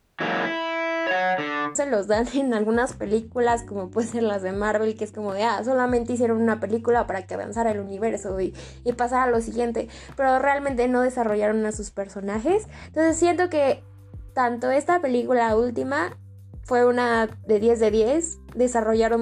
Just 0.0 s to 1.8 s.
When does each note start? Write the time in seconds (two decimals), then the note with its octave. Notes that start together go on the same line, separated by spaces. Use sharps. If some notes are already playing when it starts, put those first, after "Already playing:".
0.20 E3 F#3 G#3 A#3
0.44 E4
1.07 C#5 F#5
1.38 D3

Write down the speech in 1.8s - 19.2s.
se los dan en algunas películas, como pueden ser las de Marvel, que es como de, ah, solamente hicieron una película para que avanzara el universo y, y pasara a lo siguiente, pero realmente no desarrollaron a sus personajes. Entonces siento que tanto esta película última fue una de 10 de 10, desarrollaron